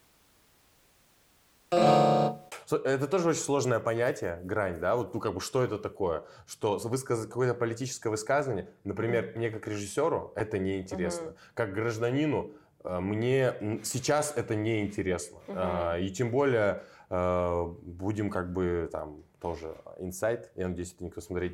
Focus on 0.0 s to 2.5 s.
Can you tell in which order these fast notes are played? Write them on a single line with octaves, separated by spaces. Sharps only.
F3 A2 D3 D#3